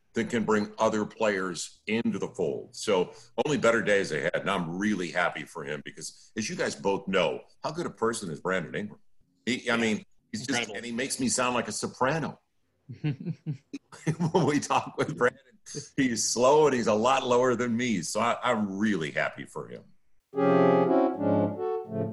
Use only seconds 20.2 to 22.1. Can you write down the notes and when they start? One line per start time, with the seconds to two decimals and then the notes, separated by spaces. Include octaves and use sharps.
20.35 C3 F3 C#4 G4 G#4
20.86 C4 C#4 E4 F#4
21.16 G#2 F3 G#3 C#4 D4
21.56 F#4 A4
21.87 A2 C#3 F3 A3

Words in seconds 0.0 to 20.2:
that can bring other players into the fold. So only better days ahead, and I'm really happy for him because, as you guys both know, how good a person is Brandon Ingram. He, I mean, he's Incredible. just, and he makes me sound like a soprano. when we talk with Brandon, he's slow and he's a lot lower than me. So I, I'm really happy for him.